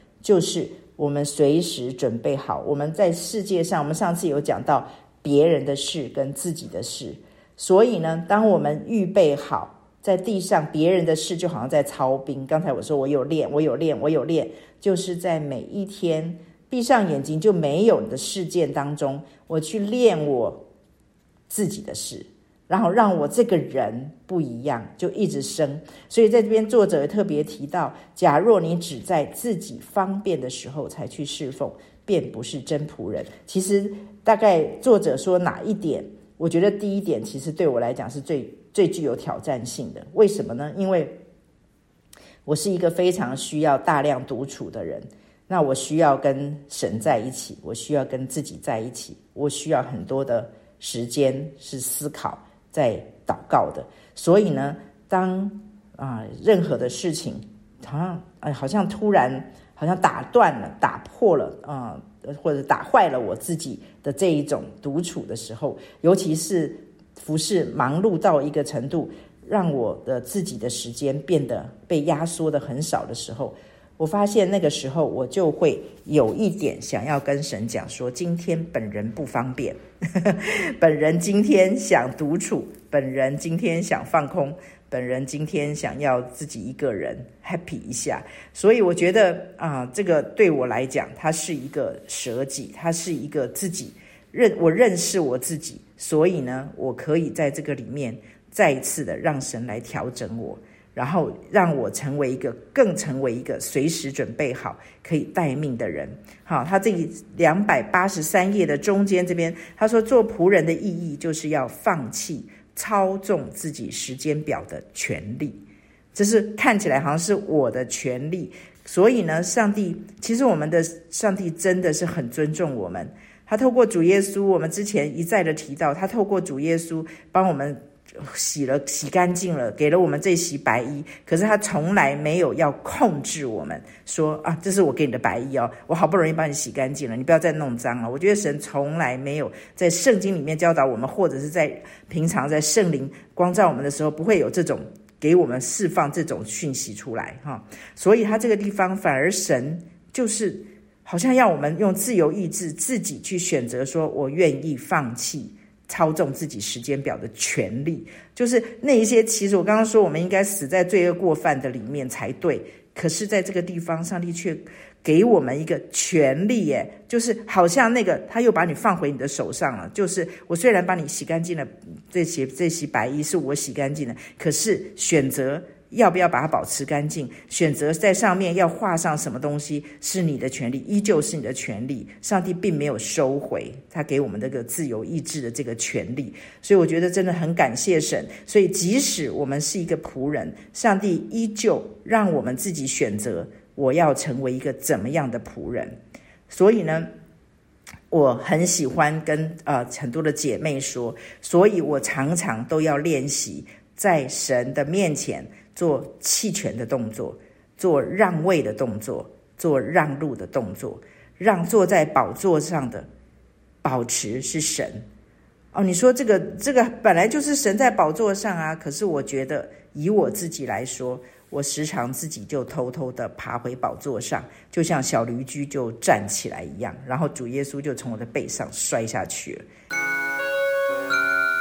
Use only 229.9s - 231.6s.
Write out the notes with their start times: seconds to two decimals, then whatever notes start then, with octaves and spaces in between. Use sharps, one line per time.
229.91 C#3 E3 F#6 C#7
230.39 C#5
230.89 C3 C#4
231.10 F6 F#6 D7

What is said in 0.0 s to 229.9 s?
就是我们随时准备好。我们在世界上，我们上次有讲到别人的事跟自己的事，所以呢，当我们预备好。在地上，别人的事就好像在操兵。刚才我说我有练，我有练，我有练，就是在每一天闭上眼睛就没有你的事件当中，我去练我自己的事，然后让我这个人不一样，就一直升。所以在这边作者特别提到，假若你只在自己方便的时候才去侍奉，便不是真仆人。其实大概作者说哪一点？我觉得第一点其实对我来讲是最。最具有挑战性的，为什么呢？因为我是一个非常需要大量独处的人，那我需要跟神在一起，我需要跟自己在一起，我需要很多的时间是思考、在祷告的。所以呢，当啊、任何的事情好像哎好像突然好像打断了、打破了啊、或者打坏了我自己的这一种独处的时候，尤其是。服侍忙碌到一个程度，让我的自己的时间变得被压缩得很少的时候，我发现那个时候我就会有一点想要跟神讲说：今天本人不方便，本人今天想独处，本人今天想放空，本人今天想要自己一个人 happy 一下。所以我觉得啊，这个对我来讲，它是一个舍己，它是一个自己认我认识我自己。所以呢，我可以在这个里面再一次的让神来调整我。然后让我成为一个，更成为一个随时准备好可以待命的人。好，他这两百八十三页的中间这边，他说做仆人的意义就是要放弃操纵自己时间表的权利。这是看起来好像是我的权利，所以呢，上帝其实我们的上帝真的是很尊重我们。他透过主耶稣，我们之前一再的提到，他透过主耶稣帮我们。洗了，洗干净了，给了我们这袭白衣。可是他从来没有要控制我们，说啊，这是我给你的白衣哦，我好不容易帮你洗干净了，你不要再弄脏了。我觉得神从来没有在圣经里面教导我们，或者是在平常在圣灵光照我们的时候，不会有这种给我们释放这种讯息出来哈。所以他这个地方反而神就是好像要我们用自由意志自己去选择，说我愿意放弃。操纵自己时间表的权利，就是那一些。其实我刚刚说，我们应该死在罪恶过犯的里面才对。可是，在这个地方，上帝却给我们一个权利，耶，就是好像那个他又把你放回你的手上了。就是我虽然把你洗干净了，这些这些白衣是我洗干净的，可是选择。要不要把它保持干净？选择在上面要画上什么东西是你的权利，依旧是你的权利。上帝并没有收回他给我们这个自由意志的这个权利，所以我觉得真的很感谢神。所以即使我们是一个仆人，上帝依旧让我们自己选择我要成为一个怎么样的仆人。所以呢，我很喜欢跟呃很多的姐妹说，所以我常常都要练习在神的面前。做弃权的动作，做让位的动作，做让路的动作，让坐在宝座上的保持是神。哦，你说这个这个本来就是神在宝座上啊，可是我觉得以我自己来说，我时常自己就偷偷的爬回宝座上，就像小驴驹就站起来一样，然后主耶稣就从我的背上摔下去了，